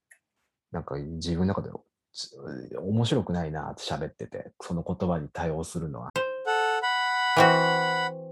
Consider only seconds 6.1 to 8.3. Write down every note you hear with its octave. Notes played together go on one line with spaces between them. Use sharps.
C5
A4 F#5
F#5 B5
E3 C4 F#4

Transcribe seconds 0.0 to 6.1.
なんか自分の中でつ面白くないなって喋ってて、その言葉に対応するのは。